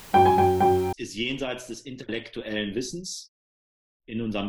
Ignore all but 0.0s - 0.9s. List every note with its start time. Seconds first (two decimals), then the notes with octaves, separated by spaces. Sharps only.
0.13 F#2 G5
0.25 G#5
0.37 F#2 G5
0.60 F#2 G5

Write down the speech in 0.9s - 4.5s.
ist jenseits des intellektuellen Wissens in unserem